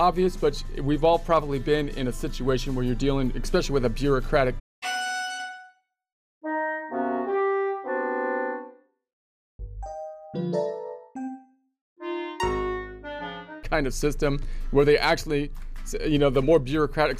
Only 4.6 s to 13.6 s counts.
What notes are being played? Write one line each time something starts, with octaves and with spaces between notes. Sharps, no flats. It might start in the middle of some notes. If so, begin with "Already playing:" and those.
F#5
D#4
C3 A#3 B3 C#4 F#4
G4
B3 C4 D4 F#4 G4 C5
G1
D#5 G5
D3 F3 G3 F4 B4
A4 B4 D5 E5 A5 A#5
C4 G5
D#4 F4
G#1 F#4 A#5
D4
C#3 F3 D4
D#4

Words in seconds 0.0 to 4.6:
obvious, but we've all probably been in a situation where you're dealing, especially with a bureaucratic